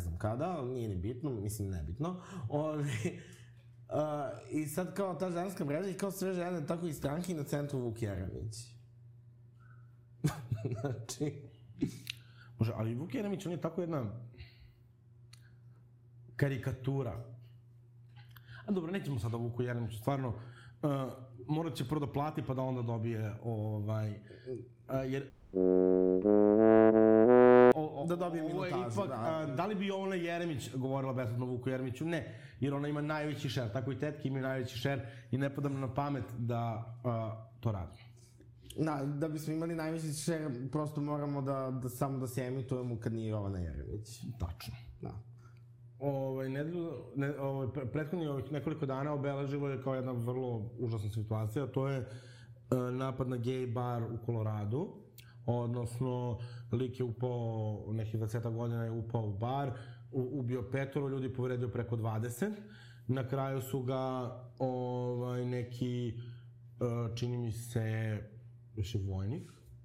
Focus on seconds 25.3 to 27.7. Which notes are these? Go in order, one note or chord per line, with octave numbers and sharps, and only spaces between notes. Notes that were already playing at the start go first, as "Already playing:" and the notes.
F#2
G#2
A2
A2
B2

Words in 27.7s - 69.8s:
o, o, Da dobije ipak, da. uh, da li bi ona Jeremić govorila besplatno Vuku Jeremiću? Ne, jer ona ima najveći šer, tako i tetke imaju najveći šer i ne pada nam na pamet da uh, to radimo. Na, da bismo imali najveći šer, prosto moramo da, da samo da se emitujemo kad nije Jovana Jeremić. Tačno. Da. Ovaj, nedelju, ne, ovaj, pre- prethodni ovih nekoliko dana obeležilo je kao jedna vrlo užasna situacija, to je e, napad na gay bar u Koloradu, odnosno lik je upao, nekih 20 godina je upao u bar, u, ubio petoro ljudi, povredio preko 20. Na kraju su ga ovaj, neki, e, čini mi se, više vojnik